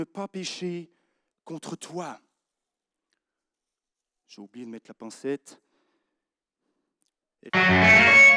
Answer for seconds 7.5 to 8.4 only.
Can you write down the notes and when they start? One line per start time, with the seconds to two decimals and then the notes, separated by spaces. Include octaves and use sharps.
7.55 F#3
7.69 F#2
7.82 A3
7.96 A#3
8.07 C#5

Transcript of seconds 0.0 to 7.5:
pas pécher contre toi. J'ai oublié de mettre la pincette. Et